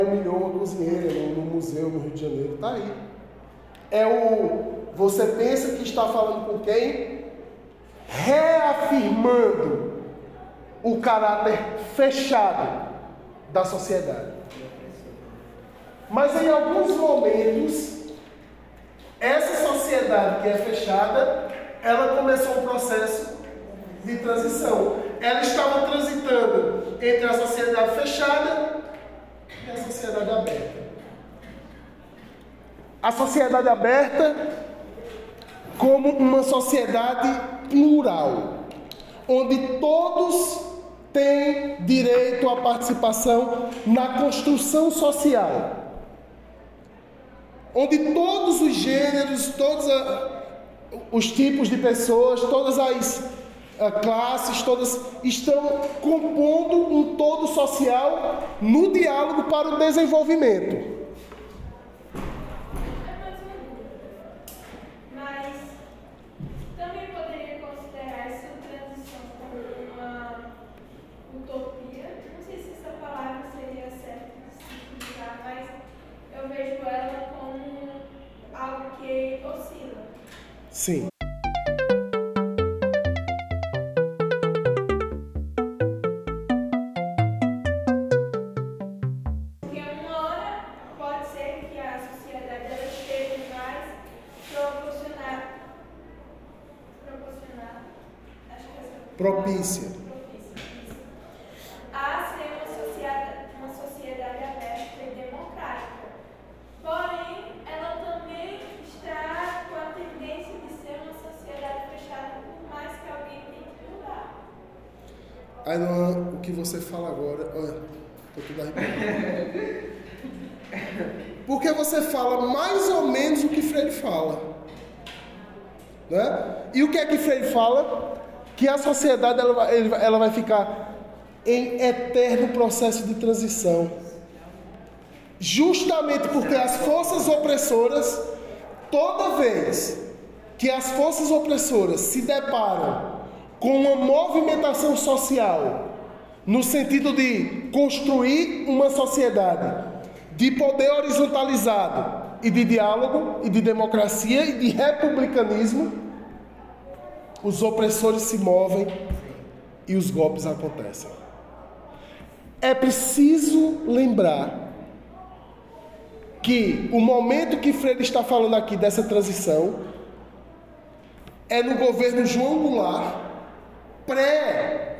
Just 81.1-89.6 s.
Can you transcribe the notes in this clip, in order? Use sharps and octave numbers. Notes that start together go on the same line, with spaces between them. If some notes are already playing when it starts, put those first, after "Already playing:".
G1 E5
G1 G5
F5
G1 D5
C5
G3 B4
G3 A4
G3 A4
F2 A4
G3 C5
D5
F2 D5
E5
F2 F5
F5
F2 E5
E5
C3 D5
E3 B4
E3 A4
B4
E3 A4
A4
C3 B4
G4
D2 G4
A4
D2
D2
B3 A4
A2 B4
F3 A4
A1 A4
B3 D5
B3 E5
F3 F5
A2 F5
B3 E5
F2 D5
B3 C5
C3 B4
G3 A4
C3 A4
G3
C3
D2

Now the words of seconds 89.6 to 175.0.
Porque uma hora pode ser que a sociedade ela esteja mais proporcionada. Proporcionada. Acho que essa. Propícia. Propícia. A ser uma sociedade, uma sociedade aberta e democrática. Porém, ela também está com a tendência de ser uma sociedade fechada, por mais que alguém tente mudar. Aí, o que você fala agora. Olha, tudo Porque você fala mais ou menos o que Freire fala. Né? E o que é que Freire fala? Que a sociedade ela ela vai ficar em eterno processo de transição. Justamente porque as forças opressoras, toda vez que as forças opressoras se deparam com uma movimentação social no sentido de construir uma sociedade de poder horizontalizado e de diálogo e de democracia e de republicanismo, os opressores se movem e os golpes acontecem. É preciso lembrar que o momento que Freire está falando aqui dessa transição é no governo João Goulart, pré,